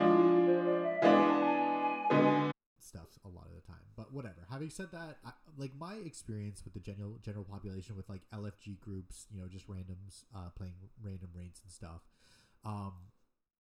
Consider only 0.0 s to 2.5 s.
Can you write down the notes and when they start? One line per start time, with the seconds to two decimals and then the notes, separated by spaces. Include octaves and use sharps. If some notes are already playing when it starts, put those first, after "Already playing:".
Already playing: F3 G#3 D4
0.11 E4
0.29 F4
0.47 C5
0.65 D5
0.83 E5
1.01 E3 G#3 B3 D4 F5
1.15 G#5
1.29 A5
1.42 G#5
2.10 D3 G#3 B3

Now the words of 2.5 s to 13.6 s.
stuff a lot of the time. But whatever. Having said that, I, like my experience with the general general population with like LFG groups, you know, just randoms uh, playing random raids and stuff, um,